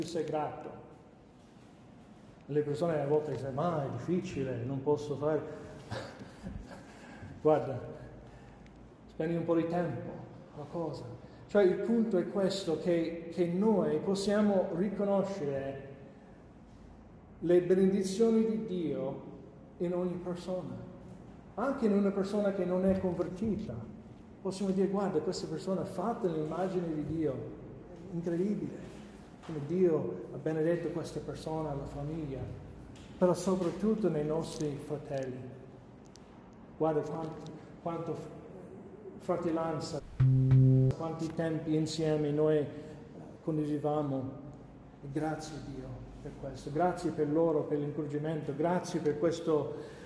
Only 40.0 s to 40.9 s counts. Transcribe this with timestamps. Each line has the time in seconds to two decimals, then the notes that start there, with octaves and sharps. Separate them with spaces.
40.20 C3
40.51 C3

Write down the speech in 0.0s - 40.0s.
sei grato. Le persone a volte dicono, ma è difficile, non posso fare. Guarda, spendi un po' di tempo, qualcosa. Cioè il punto è questo, che, che noi possiamo riconoscere le benedizioni di Dio in ogni persona, anche in una persona che non è convertita. Possiamo dire, guarda, questa persona è fatta nell'immagine di Dio, incredibile, come Dio ha benedetto questa persona, la famiglia, però soprattutto nei nostri fratelli. Guarda quanto, quanto fratellanza,